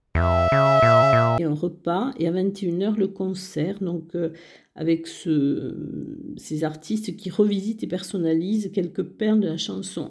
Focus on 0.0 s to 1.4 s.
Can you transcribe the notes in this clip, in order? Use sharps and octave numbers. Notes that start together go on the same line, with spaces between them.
E2
F2 E5
C#3
A#2
C#3
A#2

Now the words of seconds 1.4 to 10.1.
et un repas. Et à 21h, le concert. Donc, euh, avec ces artistes qui revisitent et personnalisent quelques perles de la chanson